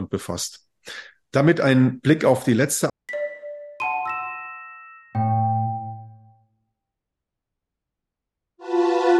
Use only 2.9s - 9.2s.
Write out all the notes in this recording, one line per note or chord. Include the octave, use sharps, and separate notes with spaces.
D5 B6
F#5 A5 C6 D#7
E6 A#6 E7
A2 G5
F4 F#4 B4 A5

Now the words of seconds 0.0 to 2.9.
und befasst. Damit ein Blick auf die letzte